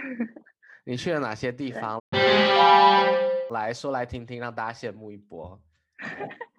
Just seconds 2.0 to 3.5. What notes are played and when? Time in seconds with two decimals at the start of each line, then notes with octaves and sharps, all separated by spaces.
2.13 G3 C5
2.27 G#3
2.38 G3
2.56 F5 G#5 B5
2.98 C5